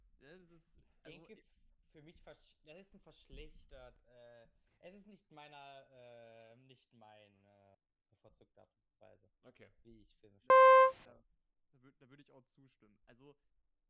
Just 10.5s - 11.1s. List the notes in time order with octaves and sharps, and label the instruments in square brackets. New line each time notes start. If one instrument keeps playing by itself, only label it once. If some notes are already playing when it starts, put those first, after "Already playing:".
Already playing: [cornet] C5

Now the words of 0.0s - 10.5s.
das ist. Ich also, denke, für mich, versch- das ist ein verschlechtert. Äh, es ist nicht meiner, äh, nicht mein äh, bevorzugte Art und Weise, Okay. wie ich Filme schaue.